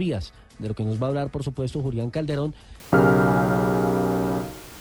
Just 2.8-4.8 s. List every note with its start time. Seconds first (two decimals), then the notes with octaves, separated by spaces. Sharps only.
2.92 B1 C#3 G4 A#4 G#5 F6